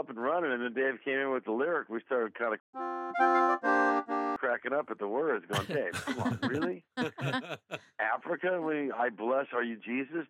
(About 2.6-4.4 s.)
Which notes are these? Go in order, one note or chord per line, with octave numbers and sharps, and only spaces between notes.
C4 F4
F5
C4 F4 G5
F5
D5
A#3 D4 G4 C5
A#3 D4 G4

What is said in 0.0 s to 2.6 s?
up and running and then Dave came in with the lyric, we started kind of